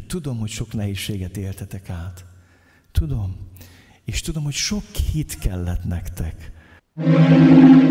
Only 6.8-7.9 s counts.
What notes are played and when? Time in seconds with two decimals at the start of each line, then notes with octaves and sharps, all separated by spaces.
6.95 D#3 E3 C4 C#4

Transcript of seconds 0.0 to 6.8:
Tudom, hogy sok nehézséget éltetek át. Tudom. És tudom, hogy sok hit kellett nektek.